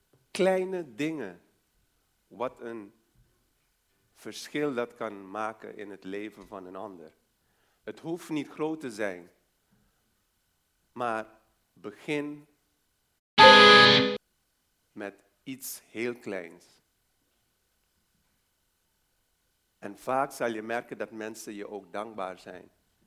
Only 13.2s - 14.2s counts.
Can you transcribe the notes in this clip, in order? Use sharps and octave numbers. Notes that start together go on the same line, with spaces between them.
C3 G#3 D4 G#4 B4 C5 G#5 A5